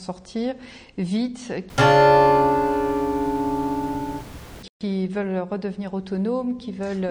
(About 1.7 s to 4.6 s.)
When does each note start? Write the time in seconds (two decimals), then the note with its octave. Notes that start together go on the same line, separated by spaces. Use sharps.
1.78 C#3 D4 F4